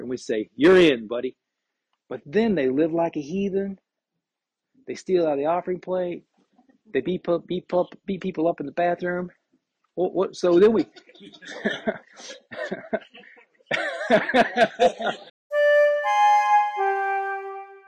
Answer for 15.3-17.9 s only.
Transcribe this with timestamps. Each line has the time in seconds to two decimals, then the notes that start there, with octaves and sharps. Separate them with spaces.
15.50 D5
16.03 G#5 C6
16.77 G4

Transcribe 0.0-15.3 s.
And we say, "You're in, buddy." But then they live like a heathen. They steal out of the offering plate. They beat up, beat up, beat people up in the bathroom. What? what so then we. A